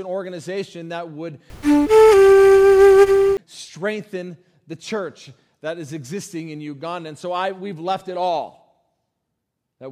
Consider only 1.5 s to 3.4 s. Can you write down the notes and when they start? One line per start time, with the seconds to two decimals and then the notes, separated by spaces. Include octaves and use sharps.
1.65 D4
1.88 A4
2.13 G4
3.07 G4